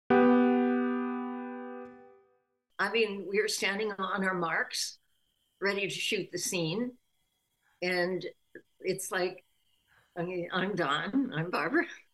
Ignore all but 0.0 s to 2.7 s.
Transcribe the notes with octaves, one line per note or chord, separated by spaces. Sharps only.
B3 G4 F#5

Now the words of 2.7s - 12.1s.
I mean, we were standing on our marks, ready to shoot the scene, and it's like, I mean, I'm Don, I'm Barbara.